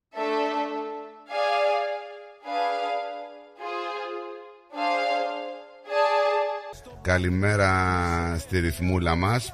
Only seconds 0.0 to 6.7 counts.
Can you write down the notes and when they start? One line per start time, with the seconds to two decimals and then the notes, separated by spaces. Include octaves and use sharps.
0.16 A3 D4 A4 E5
1.30 G#4 D5 F5 G#5
2.45 D4 G#4 B4 F5
3.59 F4 G#4 C5
4.74 D4 G#4 C5 F5
5.88 G#4 D5 A5